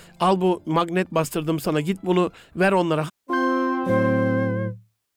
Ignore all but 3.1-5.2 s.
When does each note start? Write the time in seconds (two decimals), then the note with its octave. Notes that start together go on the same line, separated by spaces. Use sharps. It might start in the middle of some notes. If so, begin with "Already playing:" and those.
3.30 C4 F4 C6 G6
3.86 A2 F#3 C5